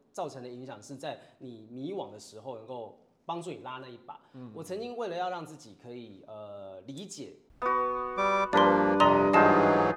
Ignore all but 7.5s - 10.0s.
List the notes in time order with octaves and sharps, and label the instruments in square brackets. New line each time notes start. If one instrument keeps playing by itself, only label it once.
[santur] B3 F#4
[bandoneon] G3 D6
[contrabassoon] G2 [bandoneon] F3 A#3 [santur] D4 A#4 B4 [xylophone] D5 C6
[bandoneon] F2 C3 [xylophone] D5 A#5 C6 [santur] D#5
[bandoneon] G#2 E3 F#3 [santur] D#4 F4 G#4 [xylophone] D#5 A5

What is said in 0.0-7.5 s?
造成的影响是在你迷惘的时候，能够帮助你拉那一把。我曾经为了要让自己可以呃理解。